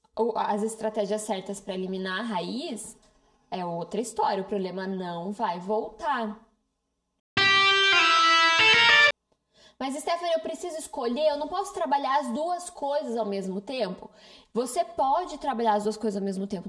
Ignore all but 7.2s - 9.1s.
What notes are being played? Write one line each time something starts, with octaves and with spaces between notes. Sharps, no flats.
G4
F4
E4
A4
A#4
D5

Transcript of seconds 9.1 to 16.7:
Mas, Stephanie, eu preciso escolher, eu não posso trabalhar as duas coisas ao mesmo tempo. Você pode trabalhar as duas coisas ao mesmo tempo.